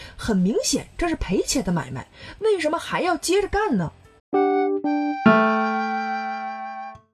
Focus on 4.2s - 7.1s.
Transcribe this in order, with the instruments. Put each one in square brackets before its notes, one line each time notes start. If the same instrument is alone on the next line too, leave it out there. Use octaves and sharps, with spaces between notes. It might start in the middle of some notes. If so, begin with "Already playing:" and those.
[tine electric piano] D4 G4 [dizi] F#5
[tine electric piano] D4 [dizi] G5
[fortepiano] A3 [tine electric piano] F6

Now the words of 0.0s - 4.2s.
很明显这是赔钱的买卖。为什么还要接着干呢？